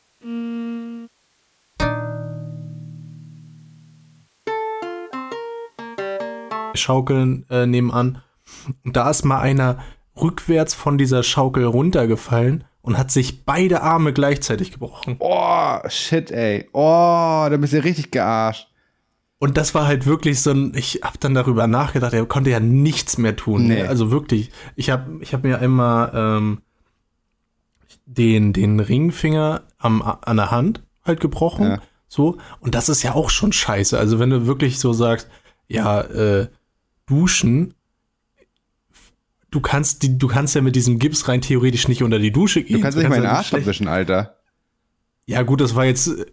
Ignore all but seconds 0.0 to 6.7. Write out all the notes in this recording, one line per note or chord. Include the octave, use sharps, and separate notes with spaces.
A#3
A#2 D#3 D4 D#4
A4
F4
C4
A#4
A#3
G3
A#3
A3